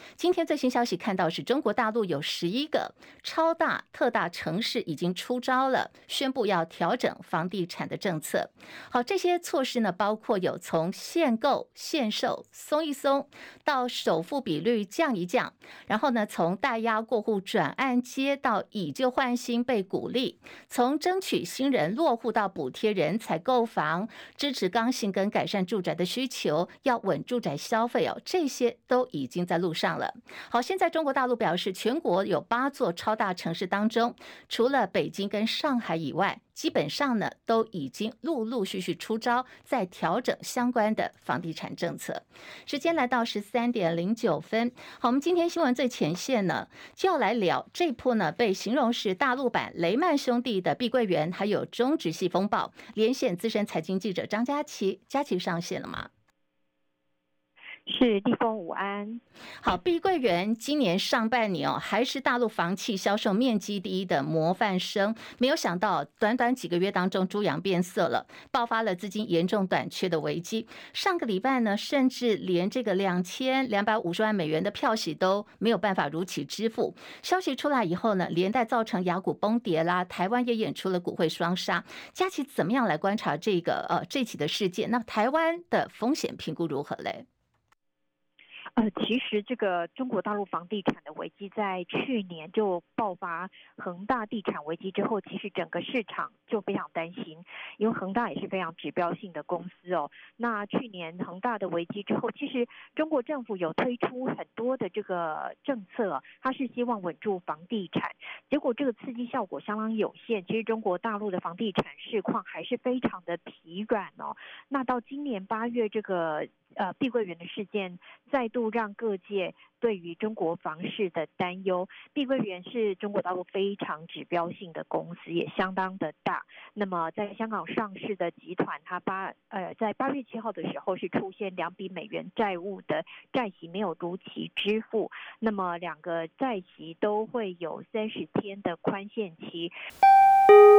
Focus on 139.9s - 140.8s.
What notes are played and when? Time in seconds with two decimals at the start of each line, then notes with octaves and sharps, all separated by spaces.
140.03 G5
140.49 G#4